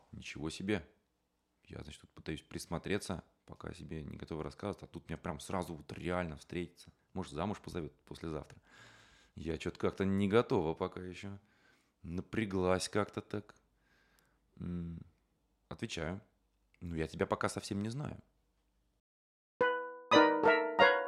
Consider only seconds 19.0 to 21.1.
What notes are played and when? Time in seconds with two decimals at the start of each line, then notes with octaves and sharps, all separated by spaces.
19.61 B4
20.11 D#4 A#4 B4 D5 B5 D#6
20.43 A4 A#4 E5
20.79 B4 C#5 F5 A#5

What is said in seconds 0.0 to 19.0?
ничего себе. Я, значит, тут пытаюсь присмотреться, пока себе не готова рассказывать, а тут меня прям сразу вот реально встретиться. Может, замуж позовет послезавтра. Я что-то как-то не готова пока еще. Напряглась как-то так. Отвечаю. Ну, я тебя пока совсем не знаю.